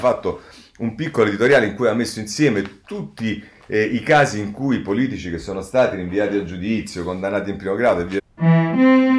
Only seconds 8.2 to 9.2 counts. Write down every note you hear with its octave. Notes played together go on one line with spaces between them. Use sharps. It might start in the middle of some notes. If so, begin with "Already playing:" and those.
E3
C4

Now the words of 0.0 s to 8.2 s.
fatto un piccolo editoriale in cui ha messo insieme tutti eh, i casi in cui politici che sono stati rinviati a giudizio, condannati in primo grado e via